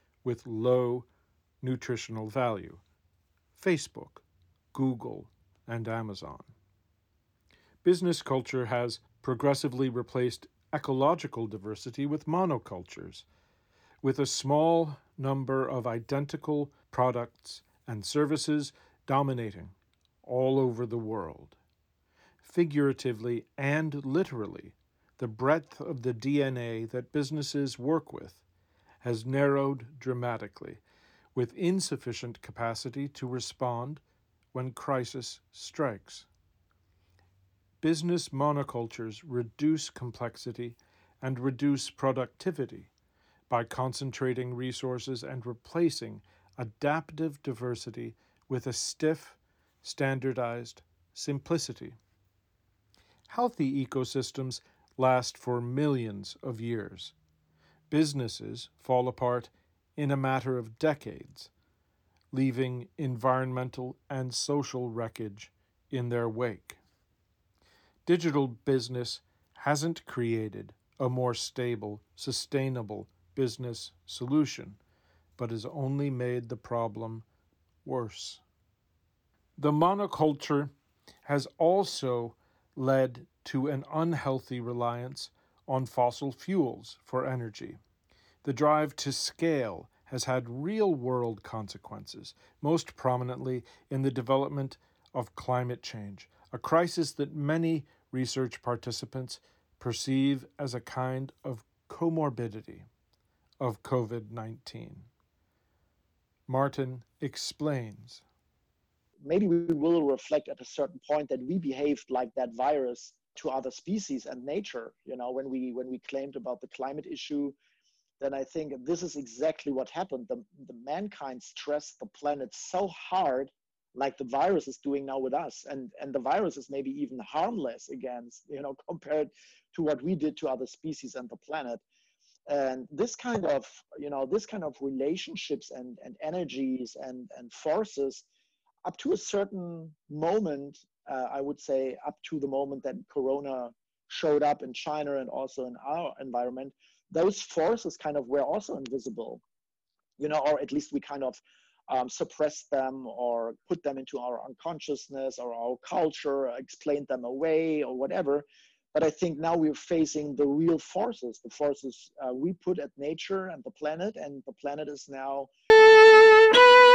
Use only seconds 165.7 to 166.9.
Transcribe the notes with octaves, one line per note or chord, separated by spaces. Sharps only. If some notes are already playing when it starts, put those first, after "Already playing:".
Already playing: A4
B4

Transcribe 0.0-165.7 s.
with low nutritional value Facebook, Google, and Amazon. Business culture has progressively replaced ecological diversity with monocultures, with a small number of identical products and services dominating all over the world. Figuratively and literally, the breadth of the DNA that businesses work with has narrowed dramatically, with insufficient capacity to respond when crisis strikes. Business monocultures reduce complexity and reduce productivity by concentrating resources and replacing adaptive diversity with a stiff, standardized simplicity. Healthy ecosystems last for millions of years businesses fall apart in a matter of decades, leaving environmental and social wreckage in their wake. Digital business hasn't created a more stable, sustainable business solution, but has only made the problem worse. The monoculture has also led to an unhealthy reliance on fossil fuels for energy. The drive to scale has had real world consequences, most prominently in the development of climate change, a crisis that many research participants perceive as a kind of comorbidity of COVID 19. Martin explains. Maybe we will reflect at a certain point that we behaved like that virus to other species and nature. You know, when we when we claimed about the climate issue, then I think this is exactly what happened. The, the mankind stressed the planet so hard, like the virus is doing now with us, and and the virus is maybe even harmless against you know compared to what we did to other species and the planet. And this kind of you know this kind of relationships and and energies and and forces up to a certain moment uh, i would say up to the moment that corona showed up in china and also in our environment those forces kind of were also invisible. You know or at least we kind of um, them or put them into our unconsciousness or our culture explained them away or whatever but I think now we're facing the real forces, the forces uh, we put at nature and the planet, and the planet is now